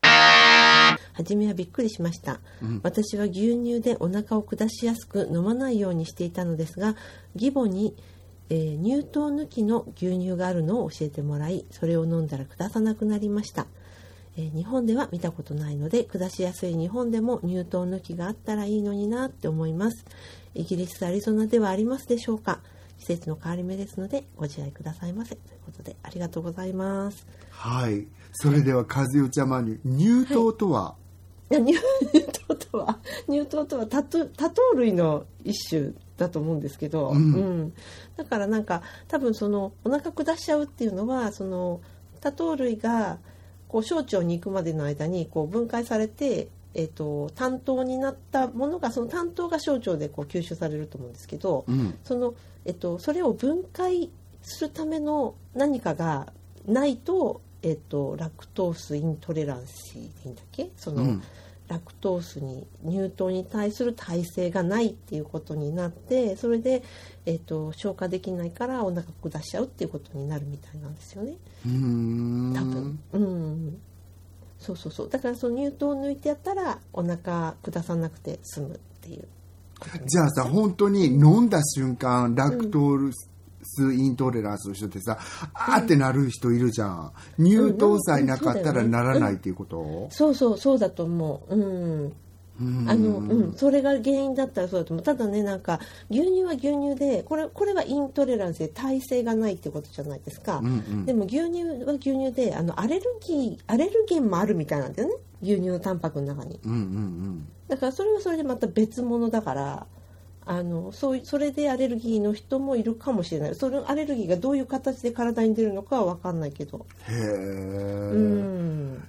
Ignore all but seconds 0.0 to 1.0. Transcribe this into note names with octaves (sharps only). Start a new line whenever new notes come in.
D#3 A#3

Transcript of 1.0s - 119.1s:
初めはびっくりしました、私は牛乳でお腹を下しやすく飲まないようにしていたのですが義母に、えー乳糖抜きの牛乳があるのを教えてもらいそれを飲んだら下さなくなりましたえー日本では見たことないので下しやすい日本でも乳糖抜きがあったらいいのになって思います。イギリスアリゾナではありますでしょうか？季節の変わり目ですのでご自愛くださいませ。ということでありがとうございます。はい。それでは、和代ちゃまに、乳糖とは、い。や乳糖とは乳糖とは多糖類の一種だと思うんですけど、うん。だからなんか多分そのお腹下しちゃうっていうのはその多糖類がこう小腸に行くまでの間にこう分解されて、えっと担当になったものがその担当が小腸でこう吸収されると思うんですけど、うん。その、えっと、それを分解するための何かがないと、えっと、ラクトースイントレランシーでいいんだっけ？その、うんラクトースに乳糖に対する耐性がないっていうことになってそれで、えっと、消化できないからお腹下しちゃうっていうことになるみたいなんですよねうーん。多分。うんそうそうそうだからその乳糖を抜いてやったらお腹下さなくて済むっていうじゃあさ本当に飲んだ瞬間ラクトースイントレランスの人ってさ、あーってなる人いるじゃん。乳糖さえなかったらならないっていうこと、そうそうそうだと思う。うん。うん。あのうん、それが原因だったらそうだと思う。ただねなんか牛乳は牛乳でこれこれはイントレランスで耐性がないってことじゃないですか、うんうん。でも牛乳は牛乳であのアレルギーアレルゲンもあるみたいなんだよね。牛乳のタンパクの中に。うんうん。だからそれはそれでまた別物だからあのそういそれでアレルギーの人もいるかもしれない。そのアレルギーがどういう形で体に出るのかは分かんないけど。へえ、うん。